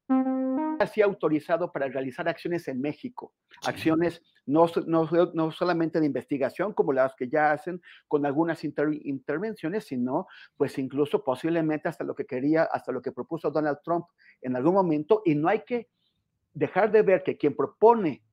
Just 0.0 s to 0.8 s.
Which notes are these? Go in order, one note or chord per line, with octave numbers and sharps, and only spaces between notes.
C4
C4
D#4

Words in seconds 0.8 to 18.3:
así autorizado para realizar acciones en México, acciones no, no, no, solamente de investigación como las que ya hacen con algunas intervenciones, sino pues incluso posiblemente hasta lo que quería, hasta lo que propuso Donald Trump en algún momento, y no hay que dejar de ver que quien propone